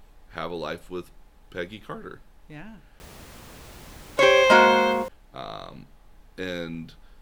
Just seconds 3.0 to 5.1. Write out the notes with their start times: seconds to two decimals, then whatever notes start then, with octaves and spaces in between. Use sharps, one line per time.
4.19 G4 C5 C#5
4.50 G#3 A#3 F#4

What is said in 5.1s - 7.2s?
um, and